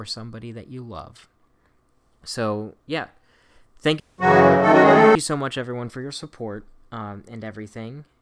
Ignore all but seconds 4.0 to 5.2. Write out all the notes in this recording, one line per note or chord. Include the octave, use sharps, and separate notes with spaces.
F#2 C#3 E3 F#3 F#4
F#2 D#3 A3 A4
F#3 F#4
G#3 G#4
A3 A4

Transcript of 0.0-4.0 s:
somebody that you love. So, yeah. Thank